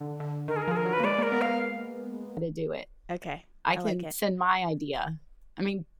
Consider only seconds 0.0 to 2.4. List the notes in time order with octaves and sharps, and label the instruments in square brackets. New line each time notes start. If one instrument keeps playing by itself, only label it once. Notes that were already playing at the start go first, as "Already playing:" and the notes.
Already playing: [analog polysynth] D3
D3
[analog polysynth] D#3 [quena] A#4
[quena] G#4
A#4
[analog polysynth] F3 [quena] G#4
[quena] A#4
[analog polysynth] F#3
[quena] B4
[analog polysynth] A#3
[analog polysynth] G#3 [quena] D5
[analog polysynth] A#3 [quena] A#4
[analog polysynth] B3
[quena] F5